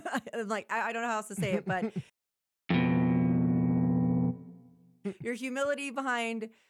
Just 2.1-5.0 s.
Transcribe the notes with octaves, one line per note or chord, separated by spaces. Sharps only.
F2 B2